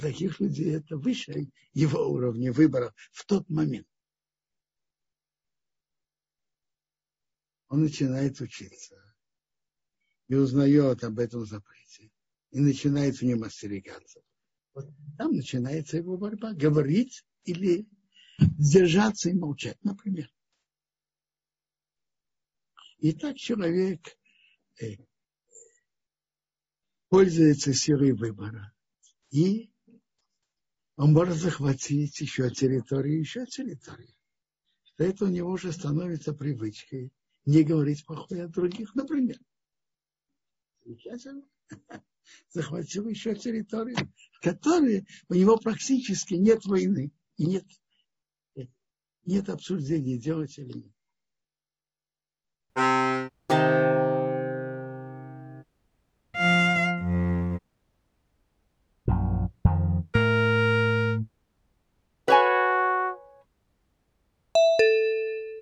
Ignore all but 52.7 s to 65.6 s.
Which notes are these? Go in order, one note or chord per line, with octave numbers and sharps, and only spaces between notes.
C3
C3 D#3 D#5 A5
F3 F5
F2
A#1 F#2 A#2
F2 D#3 F3
A2 A#4
F#4 B4 C#5 G#5
E5
A4